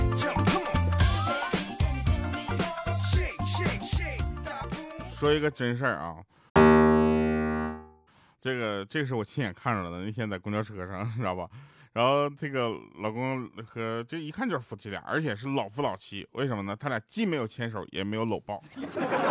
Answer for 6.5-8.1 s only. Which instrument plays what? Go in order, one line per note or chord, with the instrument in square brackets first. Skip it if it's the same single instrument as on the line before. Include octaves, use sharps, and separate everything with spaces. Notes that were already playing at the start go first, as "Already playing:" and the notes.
[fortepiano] D#2